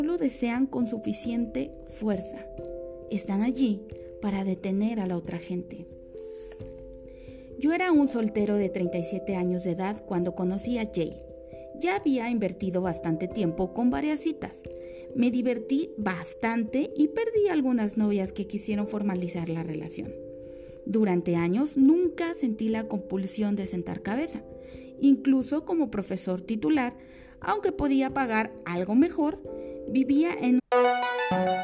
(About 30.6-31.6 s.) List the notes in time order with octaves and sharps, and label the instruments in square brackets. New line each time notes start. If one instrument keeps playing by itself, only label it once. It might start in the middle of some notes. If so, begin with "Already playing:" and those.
[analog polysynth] B3
F#5
B4
A5
F#3
F#5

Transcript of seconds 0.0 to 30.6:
lo desean con suficiente fuerza. Están allí para detener a la otra gente. Yo era un soltero de 37 años de edad cuando conocí a Jay. Ya había invertido bastante tiempo con varias citas. Me divertí bastante y perdí algunas novias que quisieron formalizar la relación. Durante años nunca sentí la compulsión de sentar cabeza. Incluso como profesor titular, aunque podía pagar algo mejor, vivía en